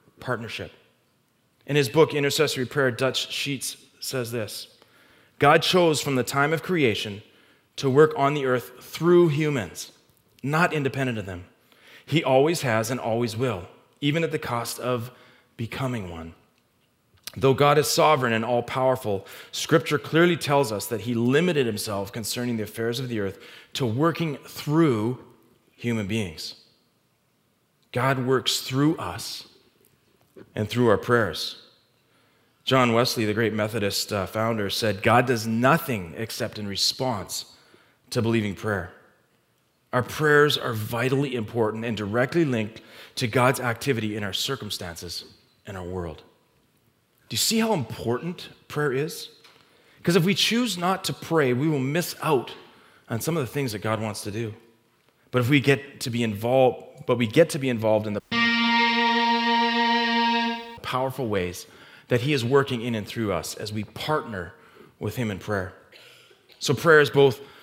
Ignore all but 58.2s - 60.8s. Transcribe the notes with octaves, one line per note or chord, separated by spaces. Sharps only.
A#3 D6
A#5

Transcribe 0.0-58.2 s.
partnership. In his book, Intercessory Prayer, Dutch Sheets says this God chose from the time of creation to work on the earth through humans, not independent of them. He always has and always will, even at the cost of becoming one. Though God is sovereign and all powerful, Scripture clearly tells us that He limited Himself concerning the affairs of the earth to working through human beings. God works through us and through our prayers. John Wesley, the great Methodist uh, founder, said, God does nothing except in response to believing prayer. Our prayers are vitally important and directly linked to God's activity in our circumstances and our world. Do you see how important prayer is? Because if we choose not to pray, we will miss out on some of the things that God wants to do. But if we get to be involved, but we get to be involved in the